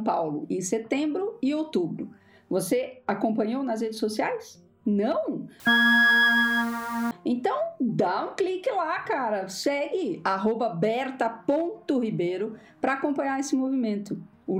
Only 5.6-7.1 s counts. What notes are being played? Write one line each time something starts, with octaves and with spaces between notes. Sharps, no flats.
A#3 G#6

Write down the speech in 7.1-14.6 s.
Então dá um clique lá, cara. Segue berta.ribeiro para acompanhar esse movimento. O